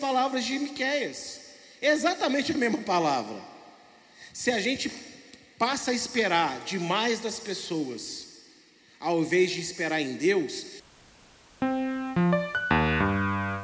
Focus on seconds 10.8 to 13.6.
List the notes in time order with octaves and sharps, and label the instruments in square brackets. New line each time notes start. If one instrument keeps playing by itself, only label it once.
[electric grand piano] C4
F3
D5
F#6
D#2
G2